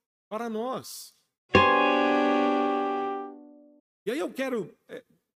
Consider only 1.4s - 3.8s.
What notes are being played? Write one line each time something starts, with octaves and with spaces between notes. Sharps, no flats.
B3 D4 F#4 G4 C5 C#5 G#5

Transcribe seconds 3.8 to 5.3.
E aí eu quero é,